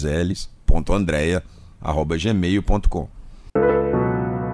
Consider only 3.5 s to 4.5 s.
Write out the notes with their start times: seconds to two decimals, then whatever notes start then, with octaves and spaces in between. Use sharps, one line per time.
3.55 C#2 A4
3.62 B4
3.69 A4
3.93 B2 F#3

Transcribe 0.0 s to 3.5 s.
L's, ponto Andrea, arroba gmail.com.